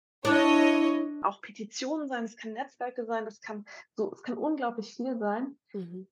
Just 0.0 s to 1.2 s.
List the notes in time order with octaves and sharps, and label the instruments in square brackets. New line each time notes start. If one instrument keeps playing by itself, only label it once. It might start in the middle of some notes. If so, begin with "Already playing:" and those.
[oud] D4 [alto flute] E4 [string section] C#5 D#5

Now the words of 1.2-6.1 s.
auch Petitionen sein, es kann Netzwerke sein, das kann so, es kann unglaublich viel sein. Mhm.